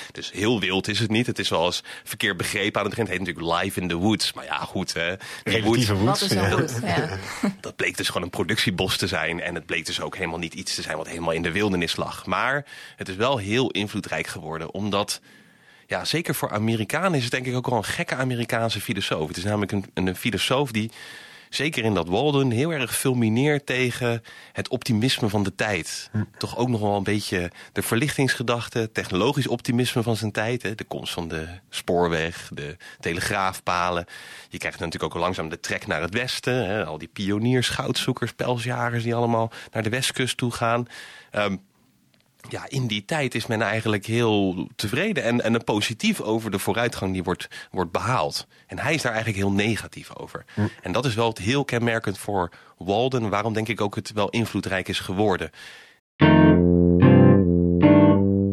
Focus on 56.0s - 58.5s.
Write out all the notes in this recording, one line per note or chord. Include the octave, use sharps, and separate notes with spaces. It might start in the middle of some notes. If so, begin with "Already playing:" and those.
F2 D#3 A3 D#4
G2 C3 F3 C4
F2
G2 D#3 A3 D4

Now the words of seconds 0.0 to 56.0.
Dus heel wild is het niet. Het is wel eens verkeerd begrepen aan het begin. Het heet natuurlijk Live in the Woods. Maar ja, goed. Hè. Woods, Wat is een wood? Ja. Dat bleek dus gewoon een productiebos te zijn. En het bleek dus ook helemaal niet iets te zijn wat helemaal in de wildernis lag. Maar het is wel heel invloedrijk geworden. Omdat ja, zeker voor Amerikanen is het denk ik ook wel een gekke Amerikaanse filosoof. Het is namelijk een, een filosoof die zeker in dat Walden heel erg fulmineert tegen het optimisme van de tijd. Hm. Toch ook nog wel een beetje de verlichtingsgedachte, technologisch optimisme van zijn tijd. Hè? De komst van de spoorweg, de telegraafpalen. Je krijgt natuurlijk ook langzaam de trek naar het westen. Hè? Al die pioniers, goudzoekers, pelsjagers die allemaal naar de westkust toe gaan. Um, ja, in die tijd is men eigenlijk heel tevreden en, en positief over de vooruitgang die wordt, wordt behaald. En hij is daar eigenlijk heel negatief over. Hm. En dat is wel het heel kenmerkend voor Walden, waarom denk ik ook het wel invloedrijk is geworden.